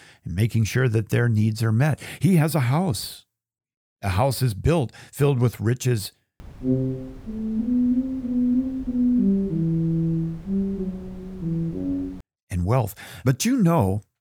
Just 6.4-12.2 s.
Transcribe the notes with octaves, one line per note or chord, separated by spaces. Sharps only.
C3
A3
B3
C4
B3
C4
B3
G3
E3
G3
F#3
E3
F#2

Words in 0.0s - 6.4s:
and making sure that their needs are met. He has a house. A house is built filled with riches